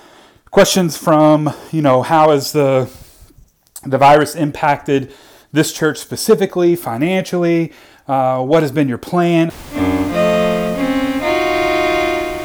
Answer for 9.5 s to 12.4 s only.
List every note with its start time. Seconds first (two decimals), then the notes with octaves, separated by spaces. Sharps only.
9.71 F#2 D4
10.10 F3 A3 D#5
10.75 C4 C#4
11.22 D#4 F4 F#4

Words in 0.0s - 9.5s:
Questions from, you know, how has the, the virus impacted this church specifically, financially? Uh, what has been your plan?